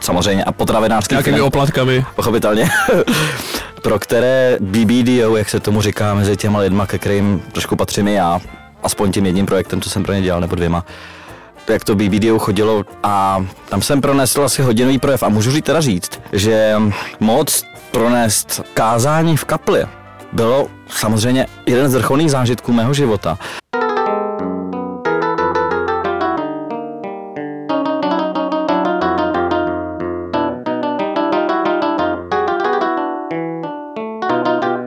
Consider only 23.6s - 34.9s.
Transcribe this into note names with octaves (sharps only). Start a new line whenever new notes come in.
B3 A#4
A4
G#4
G4 A4
G#3
F#2
B3
E3 G#4 A#4
A4 B4
F2 A4 B4
A4 B4
F2 G#4 A#4
G4 A4
G3 F4 G4
E4 F#4
D3 D#4
A#3
G3
D3
C#4 D#4
D#4
F#3 D4
E4
D#4
C#4 D#4
D#4
F#3 D4 E4
D#4 F4
F2 E4 F#4
D#4 F4
F2 F4 G4
D#4 F4
F2
F2
B2 D4 E4
B2 D#4
D4
G3 D#4
D4 E4
G3 D#4 F4
E4 F#4
G3 D#4 F4
D4 E4
F2 D#4 F4
G3 F#4 G#4
F4 G4
G4
B3 F#4 G#4
G4
E4 F#4
D4
E3
D4
A3
F#4
B2 D#4 F4
D#4 F4
B2 F4 G4